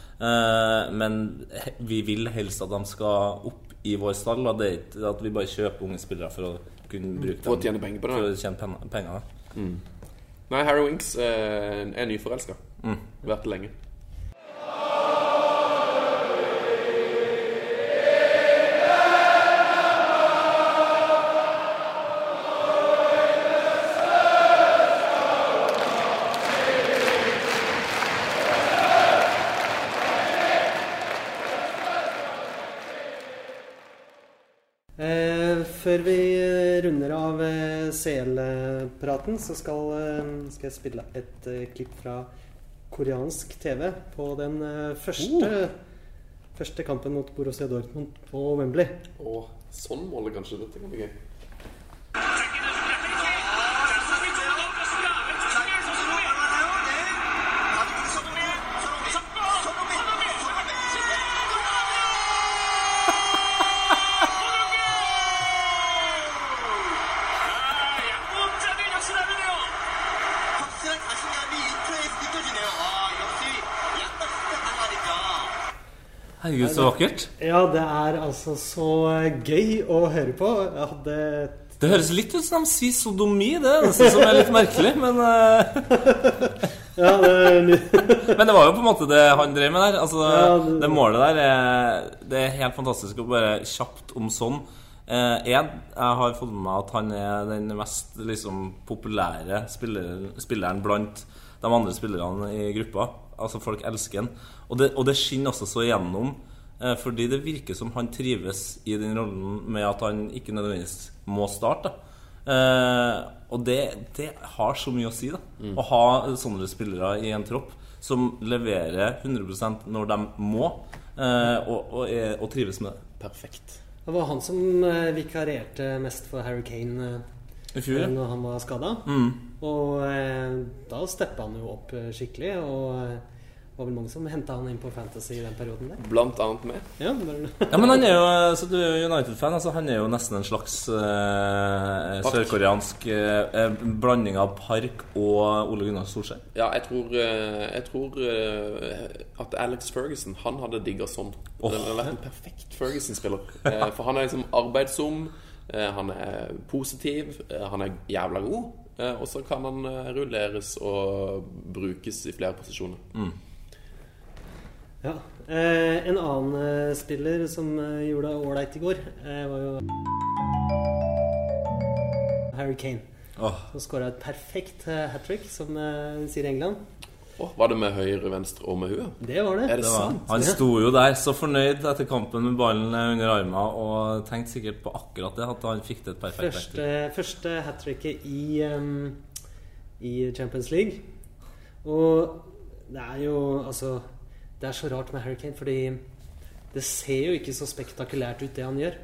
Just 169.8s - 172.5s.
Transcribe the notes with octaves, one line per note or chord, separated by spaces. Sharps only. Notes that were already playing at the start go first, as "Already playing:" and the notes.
Already playing: F#2 D3 G#3 C#4 E4
A5
B5
B5
E2 C#3 G#3 G#5
F#5
D5
D5
E5
D5
D5
C#5
B2 F#3 A3 A5
C#5
D5
C#5
C#5